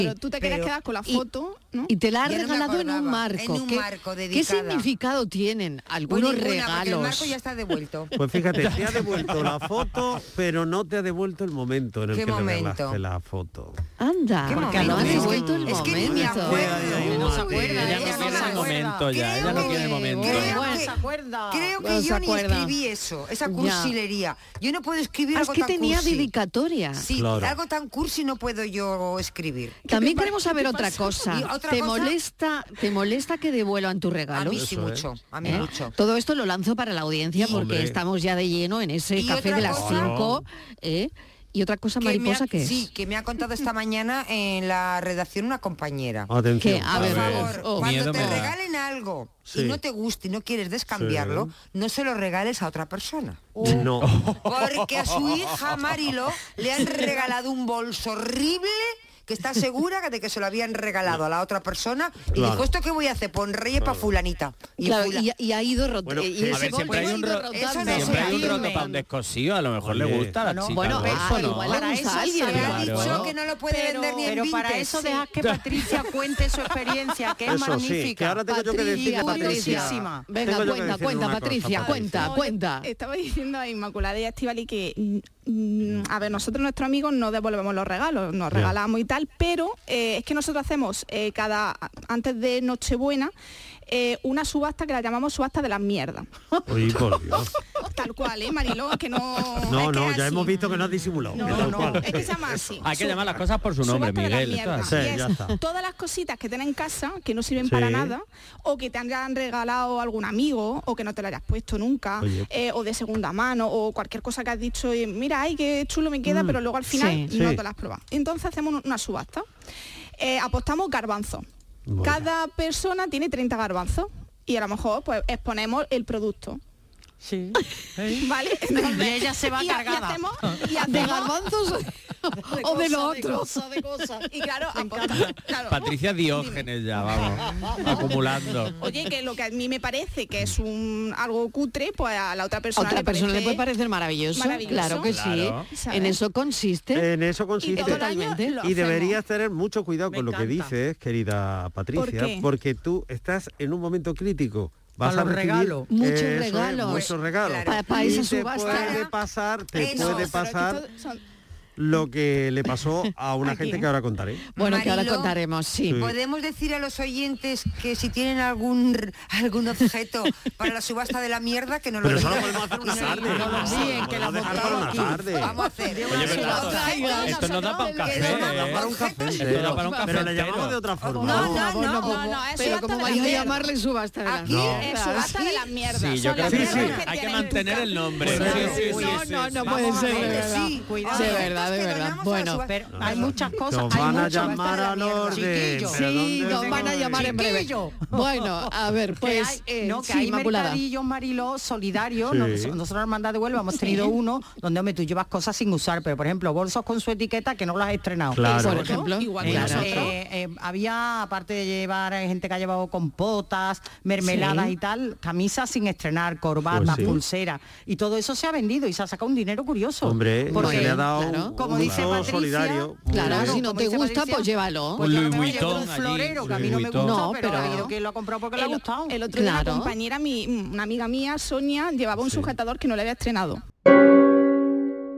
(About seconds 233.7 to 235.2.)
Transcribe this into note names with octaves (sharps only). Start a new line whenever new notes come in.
C#4 G4 B4 C#5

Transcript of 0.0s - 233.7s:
pero tú te querías quedar con la y- foto, ¿no? Y te la ha Ya no regalado en un marco. En un ¿Qué, marco ¿Qué significado tienen algunos Pues ninguna, porque el regalos? marco ya está devuelto. Pues fíjate, te ha devuelto la foto, pero no te ha devuelto el momento en el ¿Qué que momento? la foto. Anda, ¿Qué porque no momento? que- devuelto el es que ni me momento. acuerdo. No se acuerda, ella no el momento ya, ella no el momento. Creo Bueno, que, No yo ni escribí eso, esa cursilería. Yo no puedo escribir Ah, que tenía cursi. dedicatoria. Sí, Claro. algo tan cursi no puedo yo escribir. También queremos saber otra cosa. otra ¿Te cosa- molesta, te molesta que devuelvan tus regalos? A mí sí Eso mucho, a mí ¿Eh? mucho. Todo esto lo lanzo para la audiencia porque Hombre. estamos ya de lleno en ese café de las cosa- 5. Y otra cosa Que ha- mariposa que es. Sí, que me ha contado esta mañana en la redacción una compañera. Atención. Que, a Por ver, favor, oh. cuando te regalen algo Sí. y no te guste y no quieres descambiarlo, no se lo regales a otra persona. No. Porque a su hija Marilo le han regalado un bolso horrible que está segura de que se lo habían regalado a la otra persona y Claro. dijo, ¿esto qué voy a hacer? Pon reyes para fulanita. Y Claro, fula- y, y ha ido rotando. Bueno, y sí. A ver, siempre hay ha un ido ro- rotando. eso no Siempre hay un roto para un descosido, a lo mejor le Oye. gusta a la No, chica. bueno, ¿no? Eso no. igual le Para eso a alguien. se ha Claro. dicho que no lo puede pero, vender ni en pero para eso sí. dejas que Patricia cuente su experiencia, que es Eso sí, magnífica. que ahora tengo yo que decir a Patricia. Curiosísima. Venga, cuenta, cuenta, Patricia, Patricia. cuenta, cuenta. Estaba diciendo a Inmaculada y a Estivali que a ver, nosotros nuestros amigos no devolvemos los regalos, nos regalamos y tal, pero eh, es que nosotros hacemos eh, cada antes de Nochebuena eh, una subasta que la llamamos subasta de las mierdas. Oye, por Dios. Tal cual, ¿eh, Mariló? Es que no... No, es que no, ya así. hemos visto que no has disimulado. No, no, es que se llama así. Hay que llamar las cosas por su nombre, subasta de la Miguel. esto es Sí, Y ya es está. Todas las cositas que tienen en casa que no sirven Sí. para nada o que te han regalado algún amigo o que no te lo hayas puesto nunca Oye. eh, o de segunda mano o cualquier cosa que has dicho y mira, ay, qué chulo me queda, pero luego al final Sí. no Sí. te lo has probado. Entonces hacemos una subasta. eh, apostamos garbanzo. Cada persona tiene 30 garbanzos y a lo mejor pues exponemos el producto. Sí. ¿Vale? Y ella se va y, cargada. Y hacemos, y ¿De garbanzos o de lo de otro? cosa, de cosa. Y claro, claro. Patricia Diógenes ya, vamos, acumulando. Oye, que lo que a mí me parece que es un algo cutre, pues a la otra A persona, otra le persona le puede parecer maravilloso, maravilloso. claro que Claro. sí. ¿Sabes? En eso consiste. En eso Y consiste. año Totalmente. Y deberías tener mucho cuidado Me con lo que dices, querida Patricia, porque tú estás en un momento crítico. Vas Para a los recibir regalos. Muchos es, regalos. muchos regalos. Claro. Pa- pa Y esa te subasta. puede pasar, te Eso. puede pasar lo que le pasó a una ¿A gente que ahora contaré. Bueno, que ahora Marilo, contaremos, sí. Podemos decir a los oyentes que si tienen algún algún objeto para la subasta de la mierda que no lo Pero podemos hacer una tarde. no lo envíen, que la aquí. tarde. Vamos a hacer. Esto no da para un café, Que no da para un café. Pero le llamamos de otra forma. No, no, no, no, pero subasta como de vais a la mierda. llamarle subasta de las Aquí mierdas. Es subasta de las mierdas. Sí, yo creo que Hay que mantener el nombre. No, no, no puede ser, sí, cuidado. Verdad, de que verdad. donamos a la Bueno. Pero hay muchas cosas. Nos hay van a muchas- llamar al orden. Sí, ¿dónde nos van a llamar en breve. Bueno, a ver, que pues, hay, eh, no, que sí, hay Inmaculada. mercadillos Mariló solidarios Sí. Nos- nosotros en Hermandad de Huelva hemos tenido uno donde hombre, tú llevas cosas sin usar pero por ejemplo bolsos con su etiqueta que no las has estrenado Claro. Por ejemplo, igual que claro. nosotros. Eh, eh, había aparte de llevar eh, gente que ha llevado compotas mermeladas y tal camisas sin estrenar corbatas Pues pulseras y todo eso se ha vendido y se ha sacado un dinero curioso Hombre, porque se le ha dado claro. Un Como dice Patricia, solidario. Claro, si no te gusta, Patricia, pues llévalo. pues Un yo Louis Vuitton un allí, florero que a mí no me gusta No, pero, pero- ha habido quien lo ha comprado porque le ha El, gustado el otro día Claro. una compañera, mi, una amiga mía, Sonia, llevaba un sujetador que no le había estrenado,